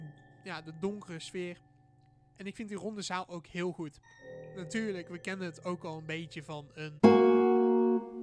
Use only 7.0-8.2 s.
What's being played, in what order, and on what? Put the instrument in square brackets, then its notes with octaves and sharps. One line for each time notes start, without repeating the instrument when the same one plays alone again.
[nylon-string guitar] A#3 F#4 G#5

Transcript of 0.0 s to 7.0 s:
ja, de donkere sfeer. En ik vind die ronde zaal ook heel goed. Natuurlijk, we kennen het ook al een beetje van een...